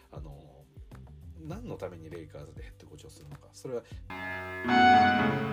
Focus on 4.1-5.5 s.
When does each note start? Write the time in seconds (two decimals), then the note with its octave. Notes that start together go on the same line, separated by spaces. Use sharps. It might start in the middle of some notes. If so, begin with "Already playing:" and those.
Already playing: F#2
4.64 B2
4.69 F#2 A2 F#5
4.94 G#2 B2
5.19 A2 C#3